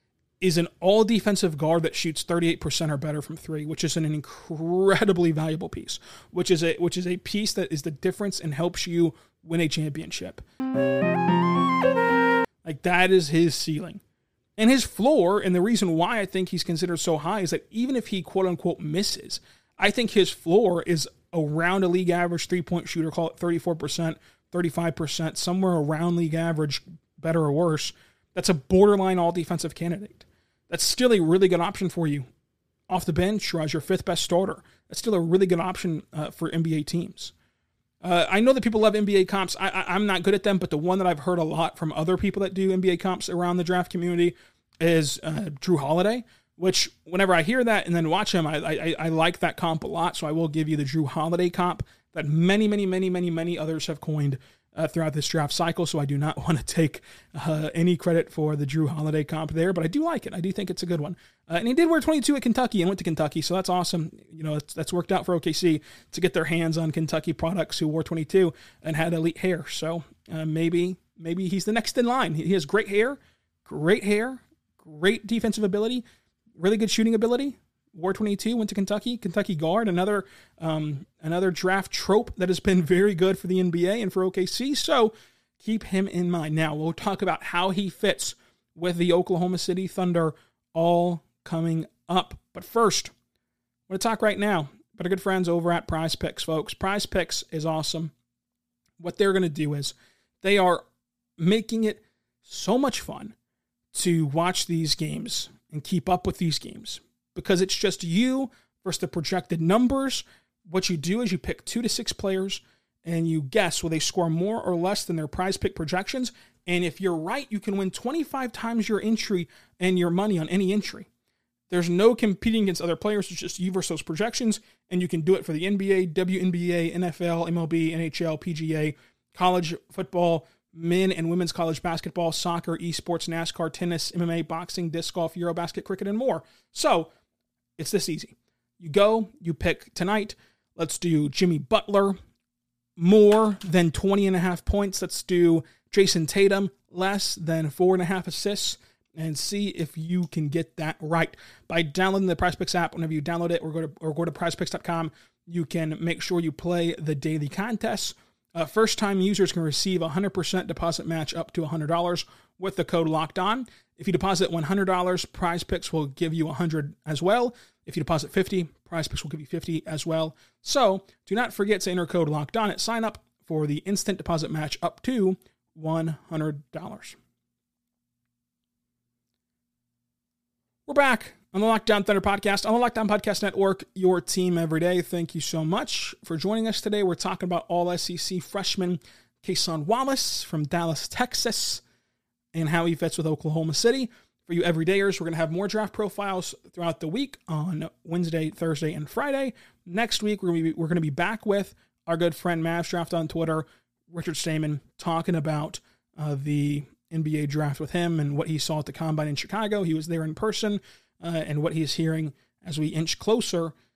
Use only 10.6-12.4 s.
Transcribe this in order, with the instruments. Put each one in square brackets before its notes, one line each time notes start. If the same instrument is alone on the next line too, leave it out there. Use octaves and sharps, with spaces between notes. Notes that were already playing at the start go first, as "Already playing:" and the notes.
Already playing: [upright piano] C4
[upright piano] C3 [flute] C#5
[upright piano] F3 [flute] D#5
[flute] G#5
[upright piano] F3 [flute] A#5
[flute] C6
[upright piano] C4 [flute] C#6
[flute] C6
[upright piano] C5 [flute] C#5
[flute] A#4
[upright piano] C4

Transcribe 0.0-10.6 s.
is an all defensive guard that shoots 38% or better from three, which is an incredibly valuable piece, which is a which is a piece that is the difference and helps you win a championship.